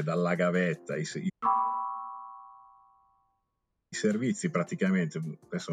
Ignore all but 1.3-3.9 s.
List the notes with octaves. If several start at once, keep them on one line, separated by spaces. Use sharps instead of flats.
G5 B5 C#6 D6 E6